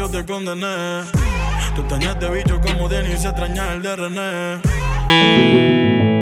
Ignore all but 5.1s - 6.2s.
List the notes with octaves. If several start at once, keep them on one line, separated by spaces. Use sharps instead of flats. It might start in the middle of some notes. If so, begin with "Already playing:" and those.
Already playing: E3
A3
B2
B2
B2
A2
A2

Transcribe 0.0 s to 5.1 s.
yo te condené. Tú extrañas de bicho como Denis extraña el de René.